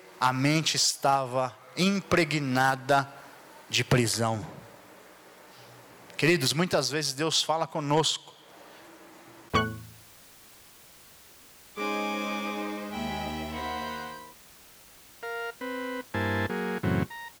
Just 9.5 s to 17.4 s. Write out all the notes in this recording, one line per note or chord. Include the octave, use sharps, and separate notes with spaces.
E2 A2 C#6 F#6
G#3 C#4 D#4 G#4 C5 G#5 D6
D#2 E5 G5 G#5 B5
A#3 C5 F#5 B5 G6
A#4 F5
C4 B4
G2 A#3 E4 C5 G#5 A5
F#3 A#3 G#4
F#2 A2 C#3 E3 F#3 C4
A#5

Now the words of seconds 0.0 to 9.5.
a mente estava impregnada de prisão. Queridos, muitas vezes Deus fala conosco,